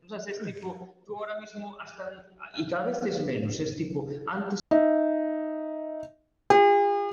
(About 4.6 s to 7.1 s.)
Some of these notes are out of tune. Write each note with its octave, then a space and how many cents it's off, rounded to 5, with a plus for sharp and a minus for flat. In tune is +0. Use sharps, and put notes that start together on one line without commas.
D#4 +0 E5 +0
F4 +0 G#4 -45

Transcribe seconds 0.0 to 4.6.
Sea, es tipo, tú ahora mismo hasta, y cada vez es menos, es tipo, antes